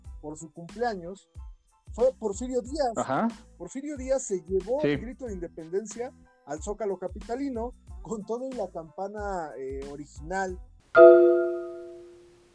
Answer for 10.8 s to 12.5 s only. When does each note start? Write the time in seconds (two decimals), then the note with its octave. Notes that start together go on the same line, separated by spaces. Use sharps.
10.95 F4 B4 E5 D#6 F6